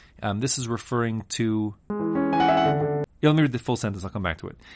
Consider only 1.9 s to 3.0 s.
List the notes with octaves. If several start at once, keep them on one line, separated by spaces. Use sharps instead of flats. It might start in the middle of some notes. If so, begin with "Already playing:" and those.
Already playing: G#3
E3
C#4
E3 G#5
F#5
E3 E5
F#5
D3
D3